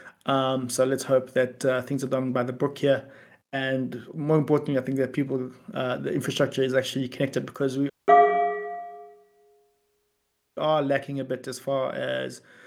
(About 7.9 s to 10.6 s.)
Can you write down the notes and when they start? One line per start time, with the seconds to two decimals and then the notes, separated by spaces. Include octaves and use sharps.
8.08 G#4 F5 D6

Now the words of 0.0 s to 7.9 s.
Um, so let's hope that uh, things are done by the book here. And more importantly, I think that people, uh, the infrastructure is actually connected because we